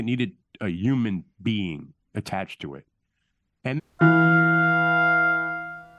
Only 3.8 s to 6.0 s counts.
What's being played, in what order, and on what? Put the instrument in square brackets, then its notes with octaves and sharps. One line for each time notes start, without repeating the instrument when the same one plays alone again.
[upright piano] E3 [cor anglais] F5